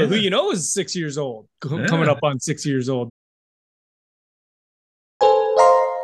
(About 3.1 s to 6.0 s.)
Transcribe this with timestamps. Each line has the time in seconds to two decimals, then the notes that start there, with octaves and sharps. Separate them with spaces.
5.21 A4 B4 C5 G#5
5.57 C5 D#5 F5 A#5 C6